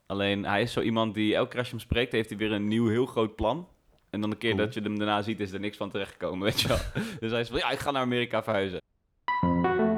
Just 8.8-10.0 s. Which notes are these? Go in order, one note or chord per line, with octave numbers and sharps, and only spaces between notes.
B5
F2
F#4
A3